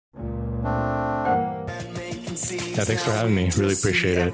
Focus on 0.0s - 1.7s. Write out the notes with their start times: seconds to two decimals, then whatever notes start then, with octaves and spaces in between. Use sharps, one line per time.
0.16 C#2 A#2
0.64 A3 C4 D4
1.25 G2 E3 A#3 C5 F#5 G5